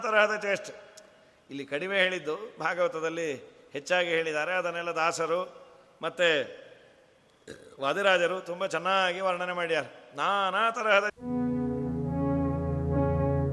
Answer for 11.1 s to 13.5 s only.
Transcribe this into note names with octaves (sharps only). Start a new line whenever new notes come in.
E2 C#3 B3
C#4
C#4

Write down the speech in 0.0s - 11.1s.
ತರಹದ ಚೇಷ್ಟೆ. ಇಲ್ಲಿ ಕಡಿಮೆ ಹೇಳಿದ್ದು ಭಾಗವತದಲ್ಲಿ ಹೆಚ್ಚಾಗಿ ಹೇಳಿದ್ದಾರೆ. ಅದನ್ನೆಲ್ಲ ದಾಸರು ಮತ್ತು ವಾದಿರಾಜರು ತುಂಬ ಚೆನ್ನಾಗಿ ವರ್ಣನೆ ಮಾಡ್ಯಾರ. ನಾನಾ ತರಹದ